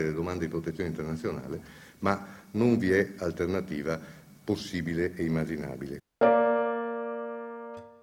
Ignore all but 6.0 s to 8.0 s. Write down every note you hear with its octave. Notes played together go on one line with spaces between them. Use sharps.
A#3 D5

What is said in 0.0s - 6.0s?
delle domande di protezione internazionale, ma non vi è alternativa possibile e immaginabile.